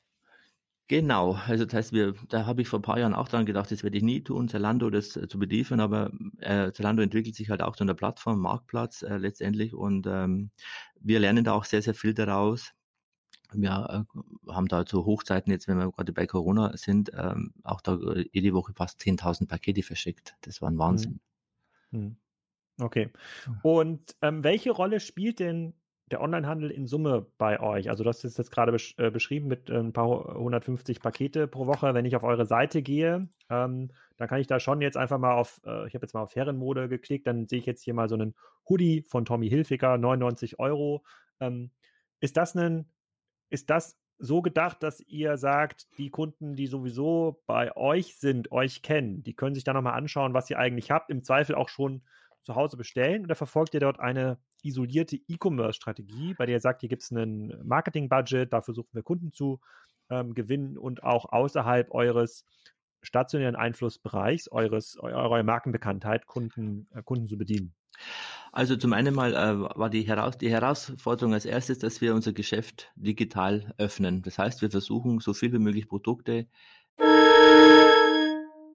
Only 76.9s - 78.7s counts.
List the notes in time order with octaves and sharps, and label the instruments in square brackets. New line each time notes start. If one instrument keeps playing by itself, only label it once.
[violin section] D#4 G#6 [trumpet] A4 [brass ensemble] A#4